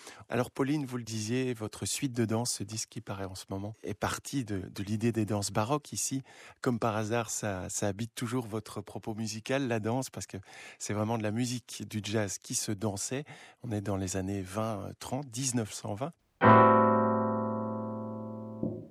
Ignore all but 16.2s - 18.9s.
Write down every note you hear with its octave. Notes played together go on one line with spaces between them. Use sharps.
A2 G3 C4 F#4 B4 G5